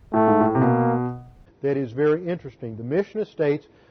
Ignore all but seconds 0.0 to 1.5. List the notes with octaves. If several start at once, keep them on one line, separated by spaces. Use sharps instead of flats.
A2 A3
G#2
A2
C3
B2 A#3